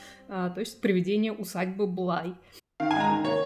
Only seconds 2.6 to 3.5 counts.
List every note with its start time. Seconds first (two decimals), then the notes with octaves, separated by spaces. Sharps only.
2.80 D#3 F5
2.91 G#5
2.95 G#3
3.00 A#5
3.09 D#3
3.24 A#3 C#5